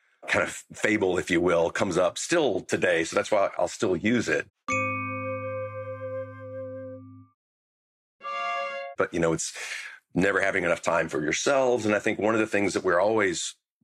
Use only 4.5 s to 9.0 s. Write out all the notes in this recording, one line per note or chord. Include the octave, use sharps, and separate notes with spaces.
G#2 C4 C5 D6 C#7 D#7
C#5 F5 D6